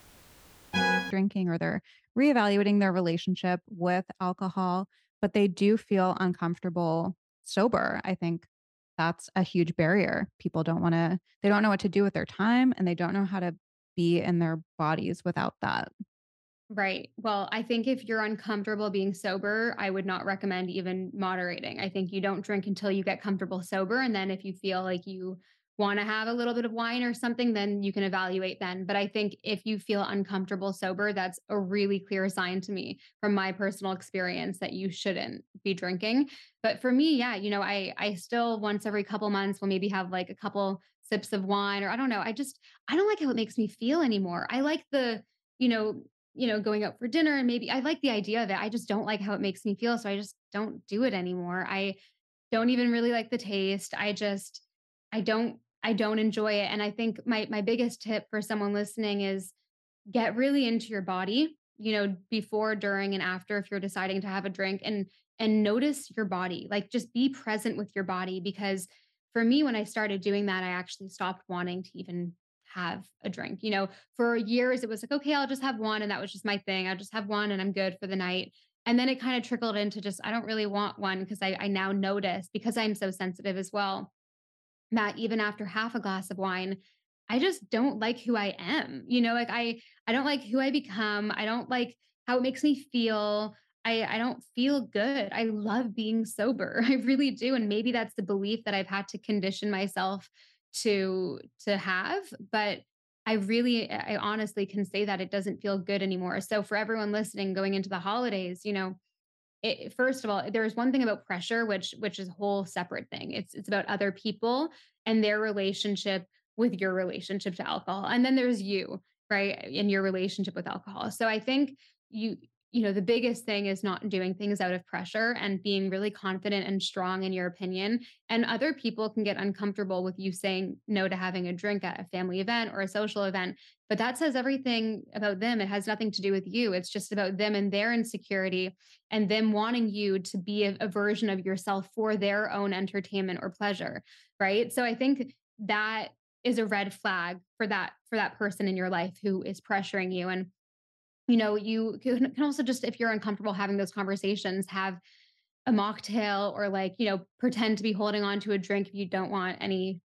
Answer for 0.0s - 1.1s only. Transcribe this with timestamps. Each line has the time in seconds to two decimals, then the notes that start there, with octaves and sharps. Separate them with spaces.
0.74 F#3 A#3 C4 B4 G#5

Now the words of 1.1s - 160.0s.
drinking or they're reevaluating their relationship with alcohol, but they do feel uncomfortable sober? I think that's a huge barrier. People don't want to, they don't know what to do with their time and they don't know how to be in their bodies without that. Right. Well, I think if you're uncomfortable being sober, I would not recommend even moderating. I think you don't drink until you get comfortable sober. And then if you feel like you want to have a little bit of wine or something, then you can evaluate then. But I think if you feel uncomfortable sober, that's a really clear sign to me from my personal experience that you shouldn't be drinking. But for me, yeah, you know, I I still once every couple months will maybe have like a couple sips of wine or I don't know. I just I don't like how it makes me feel anymore. I like the, you know, you know, going out for dinner and maybe I like the idea of it. I just don't like how it makes me feel. So I just don't do it anymore. I don't even really like the taste. I just, I don't, I don't enjoy it. And I think my my biggest tip for someone listening is get really into your body, you know, before, during, and after if you're deciding to have a drink and and notice your body. Like just be present with your body because for me, when I started doing that, I actually stopped wanting to even have a drink. You know, for years it was like, okay, I'll just have one. And that was just my thing. I'll just have one and I'm good for the night. And then it kind of trickled into just, I don't really want one because I, I now notice because I'm so sensitive as well that even after half a glass of wine, I just don't like who I am. You know, like I I don't like who I become. I don't like how it makes me feel. I, I don't feel good. I love being sober. I really do. And maybe that's the belief that I've had to condition myself to to have. But I really, I honestly can say that it doesn't feel good anymore. So for everyone listening going into the holidays, you know, it, first of all, there's one thing about pressure, which which is a whole separate thing. It's it's about other people and their relationship with your relationship to alcohol, and then there's you, right, in your relationship with alcohol. So I think you you know, the biggest thing is not doing things out of pressure and being really confident and strong in your opinion. And other people can get uncomfortable with you saying no to having a drink at a family event or a social event. But that says everything about them. It has nothing to do with you. It's just about them and their insecurity and them wanting you to be a, a version of yourself for their own entertainment or pleasure. Right. So I think that is a red flag for that for that person in your life who is pressuring you and you know, you can also just, if you're uncomfortable having those conversations, have a mocktail or like, you know, pretend to be holding on to a drink if you don't want any,